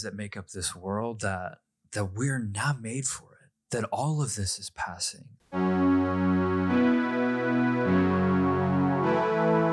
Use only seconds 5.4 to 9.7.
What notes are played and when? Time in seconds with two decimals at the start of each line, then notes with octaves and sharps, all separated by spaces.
5.52 F#2 F#3 C#4
6.68 B2 B3 E4 B4
7.84 F#2 C#3 F#3 C#4
9.00 E3 A3 E4 B4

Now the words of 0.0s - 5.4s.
that make up this world that that we're not made for it that all of this is passing